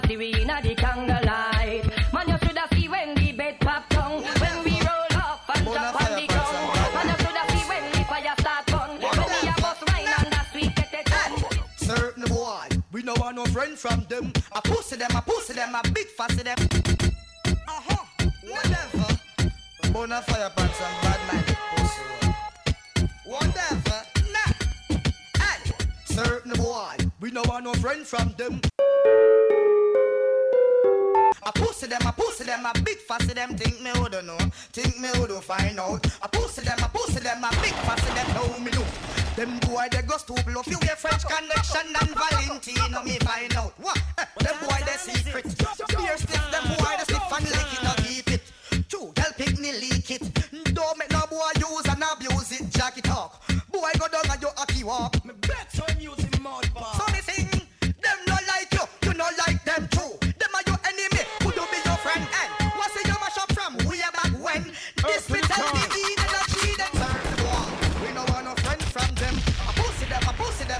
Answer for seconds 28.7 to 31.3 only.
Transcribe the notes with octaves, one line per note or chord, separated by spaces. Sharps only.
C#5
A4
G#4
C5
B4
G4
A5